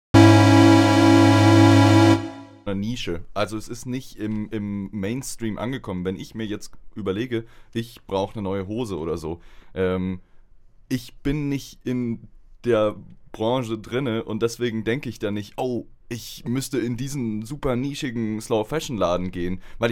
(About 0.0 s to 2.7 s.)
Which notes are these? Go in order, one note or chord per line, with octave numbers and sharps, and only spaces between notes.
G#2 C#4 E4